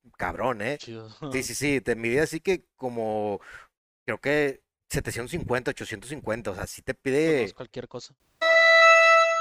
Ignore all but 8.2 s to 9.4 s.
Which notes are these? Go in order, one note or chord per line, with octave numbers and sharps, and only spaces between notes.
E5
E6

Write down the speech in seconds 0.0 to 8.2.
cabrón, ¿eh? Chido. Sí, sí, sí, te mide así que como, creo que 750, 850, o sea, sí te Pues pide es cualquier cosa.